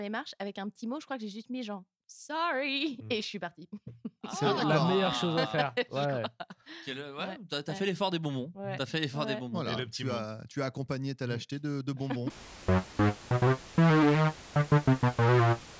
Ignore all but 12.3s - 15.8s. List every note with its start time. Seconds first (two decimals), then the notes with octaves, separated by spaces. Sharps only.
12.68 F#2
12.99 G#2
13.31 B2
13.42 B2
13.47 C3
13.78 E3
13.90 D#3
14.02 D3
14.15 D#3
14.56 D3
14.72 D3
14.87 C3
15.03 B2
15.19 A#2
15.29 B2
15.39 A#2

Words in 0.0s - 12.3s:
les marches avec un petit mot. Je crois que j'ai juste mis genre sorry, Mm. et je suis partie. C'est Ah. la meilleure chose à faire. Ouais. Ouais, Ouais. T'as Ouais. fait l'effort des bonbons. Ouais. T'as fait l'effort des bonbons. Voilà, Et le petit tu, as, tu as accompagné ta lâcheté de, de bonbons.